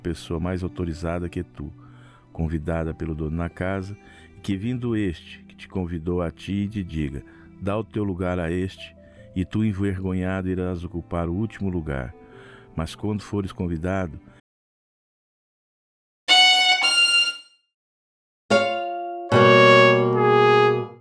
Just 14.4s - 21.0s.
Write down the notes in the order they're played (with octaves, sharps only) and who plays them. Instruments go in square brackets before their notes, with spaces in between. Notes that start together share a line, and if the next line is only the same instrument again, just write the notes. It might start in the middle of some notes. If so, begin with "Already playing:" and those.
[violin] F#5
F6
[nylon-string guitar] F4 C#5 F5
[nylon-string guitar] B2 G3 A#3 [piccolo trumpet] C#5
[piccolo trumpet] G#4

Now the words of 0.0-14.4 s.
pessoa mais autorizada que tu, convidada pelo dono na casa, e que vindo este, que te convidou a ti, te diga: Dá o teu lugar a este, e tu envergonhado irás ocupar o último lugar. Mas quando fores convidado,